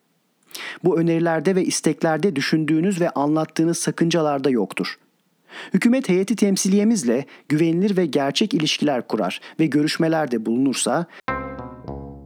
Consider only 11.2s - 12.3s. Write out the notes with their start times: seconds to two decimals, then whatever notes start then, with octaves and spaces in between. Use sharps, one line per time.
11.28 C#2 C4
11.59 B2
11.88 C#2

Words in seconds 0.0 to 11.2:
Bu önerilerde ve isteklerde düşündüğünüz ve anlattığınız sakıncalarda yoktur. Hükümet heyeti temsiliyemizle güvenilir ve gerçek ilişkiler kurar ve görüşmelerde bulunursa